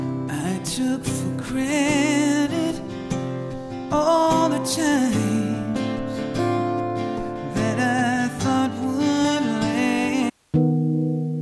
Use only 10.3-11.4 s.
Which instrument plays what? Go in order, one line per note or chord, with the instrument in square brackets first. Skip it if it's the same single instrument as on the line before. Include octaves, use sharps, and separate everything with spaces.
[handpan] D#3 B3